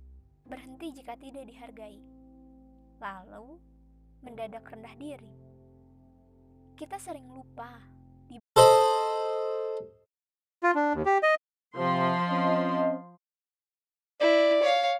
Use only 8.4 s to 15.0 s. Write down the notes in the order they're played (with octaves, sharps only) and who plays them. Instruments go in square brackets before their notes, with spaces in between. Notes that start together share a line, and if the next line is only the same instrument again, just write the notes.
[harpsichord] A4 C5 D#5 B5
[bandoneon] F4
D4
D#2
G4
D#5
[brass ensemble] C3 [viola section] F3 C6
[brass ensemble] C4 C#4 D#5
[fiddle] E4 [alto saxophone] D5
[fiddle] C#5 F5